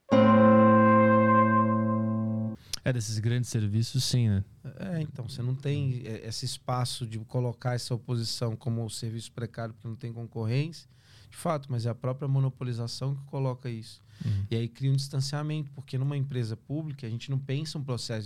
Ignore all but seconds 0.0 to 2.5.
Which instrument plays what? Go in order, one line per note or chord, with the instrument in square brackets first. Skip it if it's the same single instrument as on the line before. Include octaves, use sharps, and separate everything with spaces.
[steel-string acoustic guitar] A2 C4 [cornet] C5